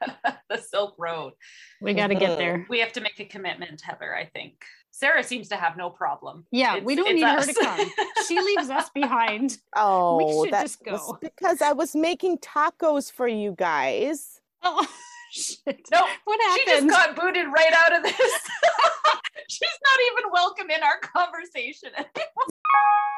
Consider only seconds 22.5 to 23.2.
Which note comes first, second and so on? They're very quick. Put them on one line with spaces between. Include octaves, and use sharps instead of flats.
D#6 C#6 G#5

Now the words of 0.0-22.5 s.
the Silk Road. We got to get there. We have to make a commitment, Heather, I think. Sarah seems to have no problem. Yeah, It's- we don't it's need her to come. She leaves us behind. Oh, we should that just was go. because I was making tacos for you guys. Oh shit! No, what happened? she just got booted right out of this. She's not even welcome in our conversation anymore.